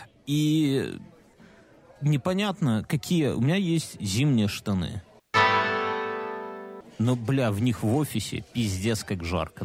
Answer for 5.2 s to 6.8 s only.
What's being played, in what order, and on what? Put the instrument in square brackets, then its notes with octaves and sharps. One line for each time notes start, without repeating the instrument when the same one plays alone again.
[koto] G3 A3 B3 E4 A4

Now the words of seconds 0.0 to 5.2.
И непонятно, какие... У меня есть зимние штаны.